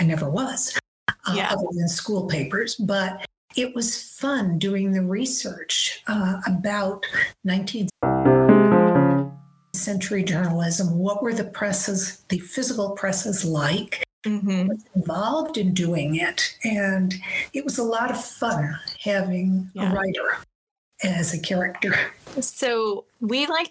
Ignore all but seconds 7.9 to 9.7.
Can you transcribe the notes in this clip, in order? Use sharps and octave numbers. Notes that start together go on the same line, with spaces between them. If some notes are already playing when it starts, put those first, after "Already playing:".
C2
C3
G#3
F3
C#3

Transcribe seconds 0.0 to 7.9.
never was, uh, other than school papers. But it was fun doing the research uh, about 19th